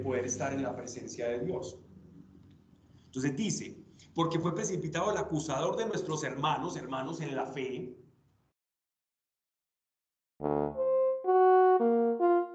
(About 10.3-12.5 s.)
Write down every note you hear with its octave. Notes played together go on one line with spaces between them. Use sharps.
D2
C5
F#4
A#3
F4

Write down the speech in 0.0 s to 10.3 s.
poder estar en la presencia de Dios. Entonces dice, porque fue precipitado el acusador de nuestros hermanos, hermanos en la fe,